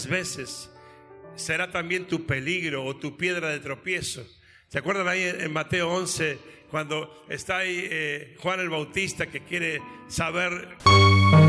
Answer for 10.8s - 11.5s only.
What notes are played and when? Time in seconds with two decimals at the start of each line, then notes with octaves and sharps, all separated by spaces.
10.86 G2 C#6
11.33 D#3